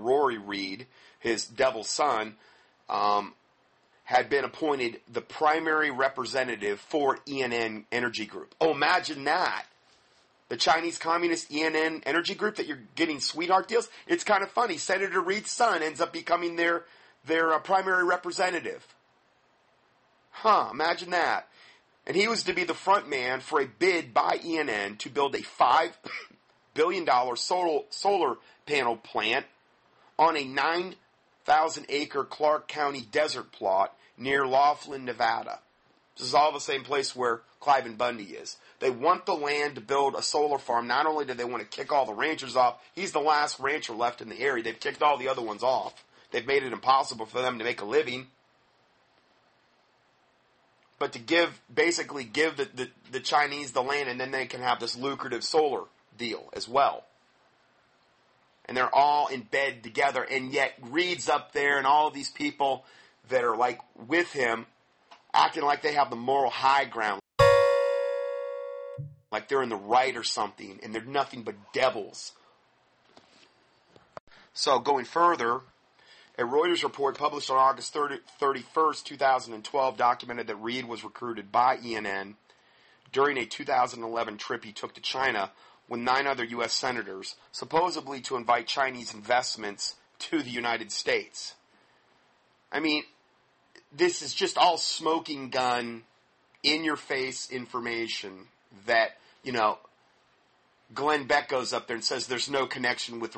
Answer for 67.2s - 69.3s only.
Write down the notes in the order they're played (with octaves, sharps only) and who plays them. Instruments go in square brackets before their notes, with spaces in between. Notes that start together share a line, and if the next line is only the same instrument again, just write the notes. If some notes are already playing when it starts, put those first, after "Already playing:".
[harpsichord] B4 C#5 F5 A5 A#5